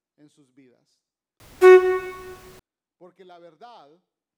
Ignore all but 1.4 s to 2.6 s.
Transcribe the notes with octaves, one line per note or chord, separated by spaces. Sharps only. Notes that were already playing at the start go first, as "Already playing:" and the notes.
F#4